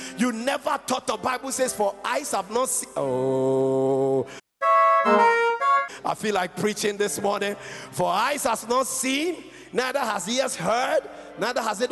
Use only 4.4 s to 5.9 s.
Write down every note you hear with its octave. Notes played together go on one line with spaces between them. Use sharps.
C#5 E5
G#3 A#3 C6 E6
A#4 A#5
C#5 F5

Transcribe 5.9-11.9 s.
I feel like preaching this morning. For eyes has not seen, neither has ears heard, neither has it